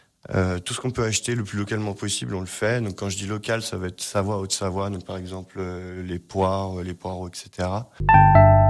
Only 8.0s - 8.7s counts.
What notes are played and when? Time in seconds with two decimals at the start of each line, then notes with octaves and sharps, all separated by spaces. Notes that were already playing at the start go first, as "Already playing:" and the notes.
Already playing: G1
8.09 A5
8.14 G1 G5
8.35 G2 E5